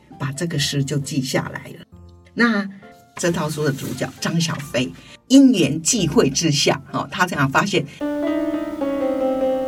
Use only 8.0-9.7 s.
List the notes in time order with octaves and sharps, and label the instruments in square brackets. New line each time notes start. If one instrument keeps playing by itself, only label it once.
[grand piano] D4
E4
D#4
D#4
C#4
C4
C4
C4